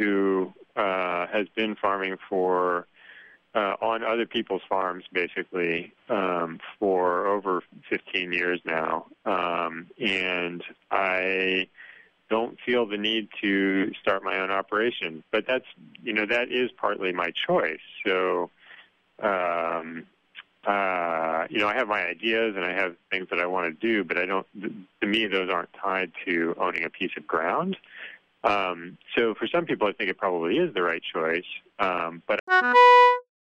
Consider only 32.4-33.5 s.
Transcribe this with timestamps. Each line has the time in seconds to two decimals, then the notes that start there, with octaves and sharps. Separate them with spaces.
32.50 F#4
32.62 B3
32.74 B4